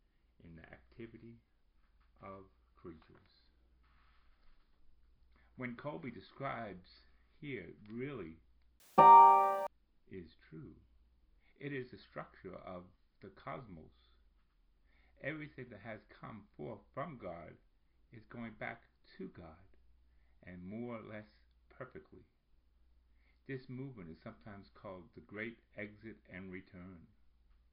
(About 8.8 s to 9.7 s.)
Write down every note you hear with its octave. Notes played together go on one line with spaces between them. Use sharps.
G4 D5 A#5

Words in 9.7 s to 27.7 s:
is true. It is the structure of the cosmos. Everything that has come forth from God is going back to God, and more or less perfectly. This movement is sometimes called the Great Exit and Return.